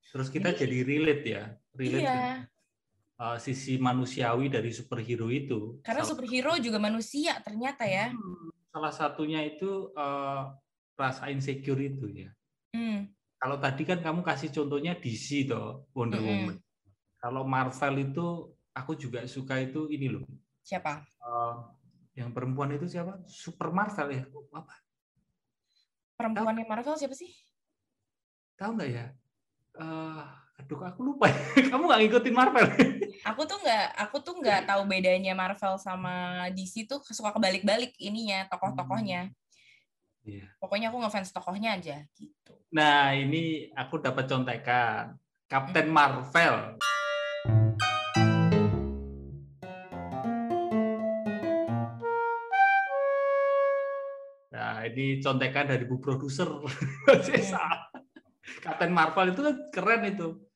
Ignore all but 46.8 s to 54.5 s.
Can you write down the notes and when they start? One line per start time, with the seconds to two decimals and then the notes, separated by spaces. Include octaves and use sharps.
46.81 D5 F6 G#6 A#6 B6
47.45 B1 A2
47.80 D#5 F#5 D#6 G6
48.14 A2 E3 G5 B5 E6
48.52 G#2 G#3 A4
48.72 C#2
49.62 F#3
49.92 F2
50.12 C3
50.24 A#3
50.50 F4
50.71 A3
50.99 E5
51.26 G#3
51.43 E4
51.67 A#2
52.02 A#4
52.52 G5
52.90 C#5